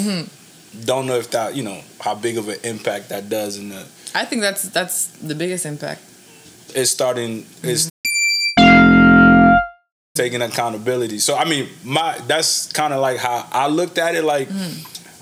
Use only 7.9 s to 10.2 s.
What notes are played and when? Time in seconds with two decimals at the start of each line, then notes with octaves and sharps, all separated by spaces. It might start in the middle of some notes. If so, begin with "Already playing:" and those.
8.05 D7
8.57 F1 F5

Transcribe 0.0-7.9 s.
Mm-hmm. Don't know if that you know how big of an impact that does in the I think that's that's the biggest impact. Is starting is mm-hmm.